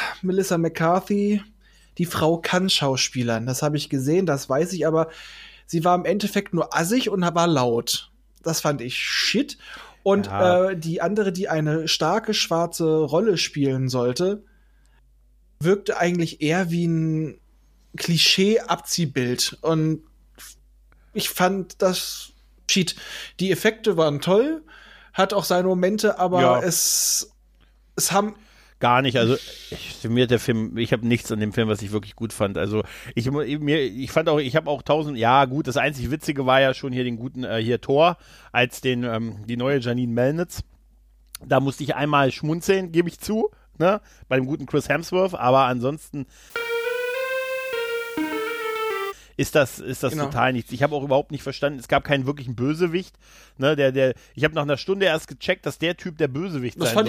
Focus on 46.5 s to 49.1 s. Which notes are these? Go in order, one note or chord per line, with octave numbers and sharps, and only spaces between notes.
A#4
B4
C5
A#4
A#4
D#4
A4
A#4
A4
A4
G4